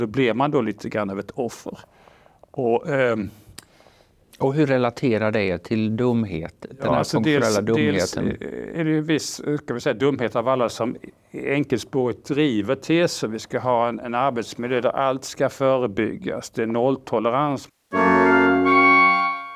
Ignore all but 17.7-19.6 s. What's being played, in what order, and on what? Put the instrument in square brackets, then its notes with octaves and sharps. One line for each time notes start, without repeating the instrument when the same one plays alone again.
[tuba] F#2 [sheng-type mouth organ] A3 A#3 [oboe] C#5
[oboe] F5
[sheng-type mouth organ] F5 G5 [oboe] C#6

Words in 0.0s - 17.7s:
då blir man då lite grann av ett offer. Och, um, och hur relaterar det till dumhet? Den ja, här alltså dels, dumheten? Dels är det en viss ska vi säga, dumhet av alla som enkelspårigt driver teser. Vi ska ha en, en arbetsmiljö där allt ska förebyggas. Det är nolltolerans